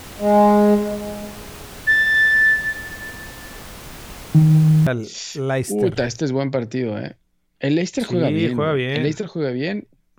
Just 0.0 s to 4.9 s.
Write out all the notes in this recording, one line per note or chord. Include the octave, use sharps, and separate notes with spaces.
G#3
A6
D#3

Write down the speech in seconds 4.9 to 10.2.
al Leicester. Puta, este es buen partido, ¿eh? El Leicester juega Sí, bien. juega güey. bien. El Leicester juega bien